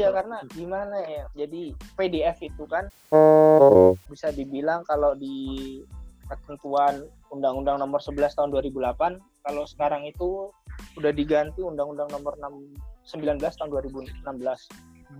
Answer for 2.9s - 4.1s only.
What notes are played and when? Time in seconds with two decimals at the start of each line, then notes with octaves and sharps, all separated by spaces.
3.13 D#3
3.59 C#3
3.70 G#2
3.74 F#2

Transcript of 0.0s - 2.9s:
iya karena gimana ya jadi PDF itu kan